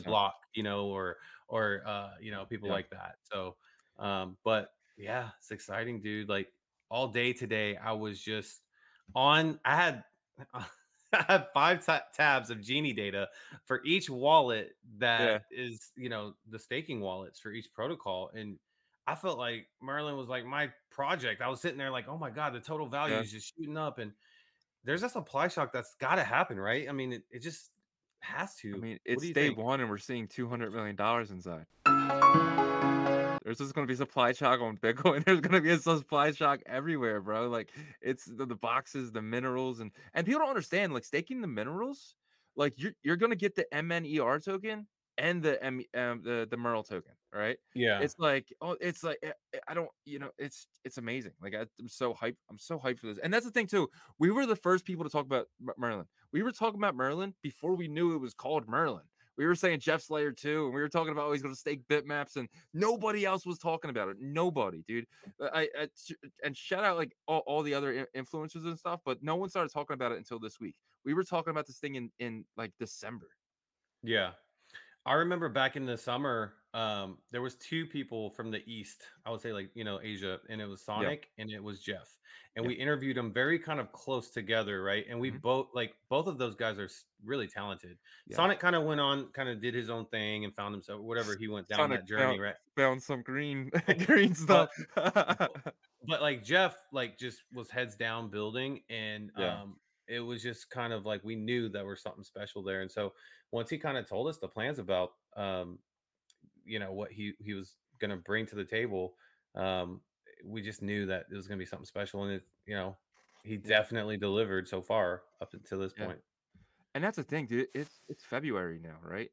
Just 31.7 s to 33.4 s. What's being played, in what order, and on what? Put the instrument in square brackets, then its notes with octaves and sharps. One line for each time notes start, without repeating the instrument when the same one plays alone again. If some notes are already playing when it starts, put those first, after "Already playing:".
[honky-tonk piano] C#3 [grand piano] E6
[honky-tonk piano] C#4
[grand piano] C#6
[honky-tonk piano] E3
G#4
C#3
C#4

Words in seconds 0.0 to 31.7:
block, you know, or or uh, you know, people Yeah. like that. So, um, but yeah, it's exciting, dude. Like all day today, I was just on. I had. I had five ta- tabs of Geniidata for each wallet that is, you know, the staking wallets for each protocol. And I felt like Merlin was like my project. I was sitting there like, oh my God, the total value Yeah. is just shooting up. And there's a supply shock that's got to happen, right? I mean, it, it just has to. I mean, it's day think? one, and we're seeing two hundred million dollars inside.